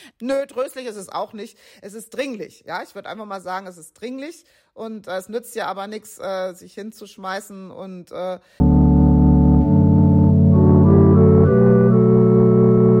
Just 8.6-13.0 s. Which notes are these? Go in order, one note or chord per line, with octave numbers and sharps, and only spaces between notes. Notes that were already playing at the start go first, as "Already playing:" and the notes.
Already playing: D2 D3 F#3 B3 D4
F#2 D3 F#3 A3
D4 F#4
E4 G4
F#4 A4
B2 F#3 A3 G4 B4
F#4 A4